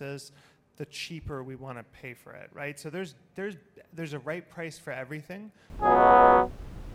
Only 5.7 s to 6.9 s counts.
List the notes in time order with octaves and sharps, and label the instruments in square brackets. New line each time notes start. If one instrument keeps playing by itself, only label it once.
[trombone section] C#2 B2 F#3 B3 G#4